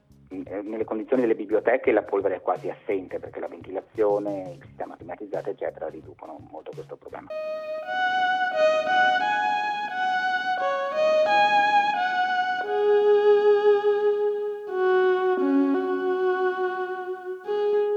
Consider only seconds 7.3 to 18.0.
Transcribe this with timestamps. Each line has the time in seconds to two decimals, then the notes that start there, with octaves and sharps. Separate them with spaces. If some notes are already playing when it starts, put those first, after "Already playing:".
Already playing: D#5
7.86 F#5
8.54 D#5
8.90 F#5
9.24 G#5
9.92 F#5
10.60 C#5
10.95 D#5
11.29 G#5
11.97 F#5
12.66 G#4
14.72 F#4
15.40 C#4
15.74 F#4
17.46 G#4